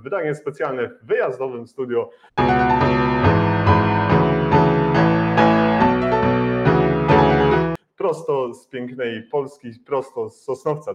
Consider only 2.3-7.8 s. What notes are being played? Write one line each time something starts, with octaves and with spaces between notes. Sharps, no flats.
C#2 B2 G#5
F#5
F#5
A5
C#2 B2
G#1 G#2 E3
G#1 G#2 E3 B5
D2 C#3 E3
D2 C#3 E3 A5
A1 A2 E3
A1 A2 E3 G#5
B1 B2 A5
E5
A4
B1 B2
D2 C#3 E3 F#4
D2 C#3 E3 A4
G#5
F#5
G#4
E3 F#4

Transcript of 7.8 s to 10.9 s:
prosto z pięknej Polski, prosto z Sosnowca.